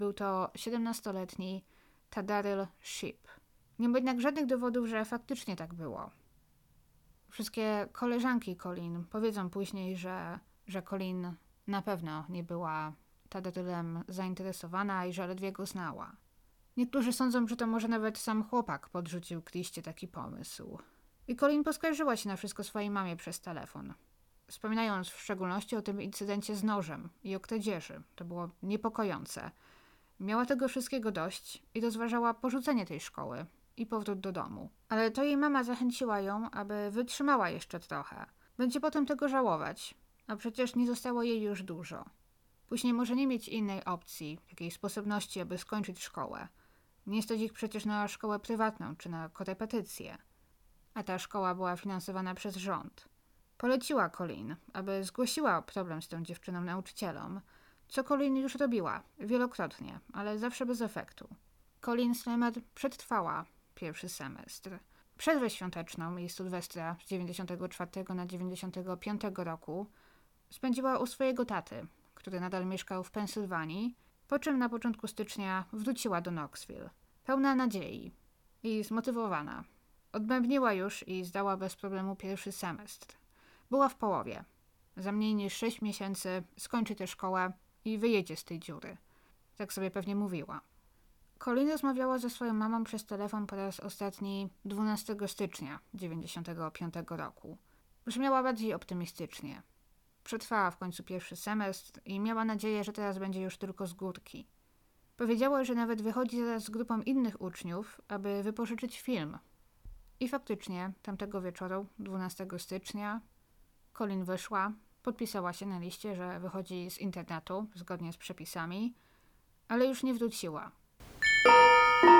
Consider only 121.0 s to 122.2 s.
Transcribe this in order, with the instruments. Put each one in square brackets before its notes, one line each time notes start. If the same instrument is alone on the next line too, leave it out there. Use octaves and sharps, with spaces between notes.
[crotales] A6 C#7 G7
[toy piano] B4 A#5 [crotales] D#6 F6 D7
[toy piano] F4 A#5